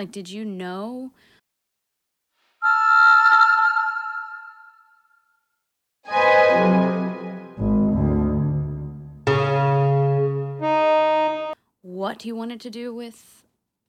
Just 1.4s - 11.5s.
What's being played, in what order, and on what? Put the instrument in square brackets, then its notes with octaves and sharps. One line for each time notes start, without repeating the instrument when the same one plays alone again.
[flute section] A5 E6 F6
[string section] B4 C5 D#5 G#5
F2 C3 F#3
[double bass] G#1
D2
[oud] C#3
[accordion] D#4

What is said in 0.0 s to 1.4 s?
Like did you know